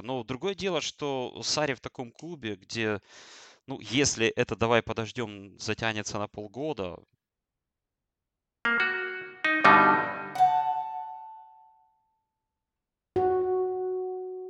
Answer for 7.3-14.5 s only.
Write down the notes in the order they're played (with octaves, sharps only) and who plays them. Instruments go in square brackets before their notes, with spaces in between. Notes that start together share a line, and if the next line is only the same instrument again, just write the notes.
[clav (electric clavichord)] A#3
F#4
D#4
G2 B2 D3 G3 D#4
[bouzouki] F#5 A5
[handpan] F#4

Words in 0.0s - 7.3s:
Но другое дело, что Сари в таком клубе, где, ну, если это давай подождем затянется на полгода,